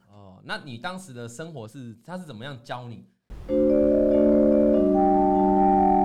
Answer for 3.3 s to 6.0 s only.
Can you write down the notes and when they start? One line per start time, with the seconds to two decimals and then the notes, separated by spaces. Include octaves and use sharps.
3.49 A3 D4 F#4 C5
3.70 D5
3.91 D#5
4.11 A3 D4 F#4 D5
4.32 C5
4.52 D5
4.73 G3 D4 F#4 D#5
4.94 G5
5.14 A5
5.35 G3 D4 F#4 A5
5.57 G5
5.77 F#5